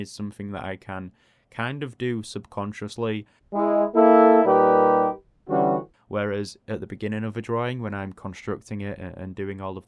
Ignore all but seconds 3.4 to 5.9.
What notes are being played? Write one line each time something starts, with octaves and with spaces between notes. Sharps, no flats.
G#3 E4
A#3 E4 A4
A#2 G3 D#4 G4 A#4 B4
D3 E3 G3 C#4 F#4